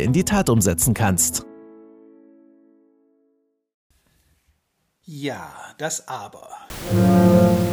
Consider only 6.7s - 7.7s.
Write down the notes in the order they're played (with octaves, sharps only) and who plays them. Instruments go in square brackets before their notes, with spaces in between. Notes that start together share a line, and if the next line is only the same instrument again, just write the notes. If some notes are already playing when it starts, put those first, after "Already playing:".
[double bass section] F#2 A2 F3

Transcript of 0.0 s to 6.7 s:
in die Tat umsetzen kannst. Ja, das Aber,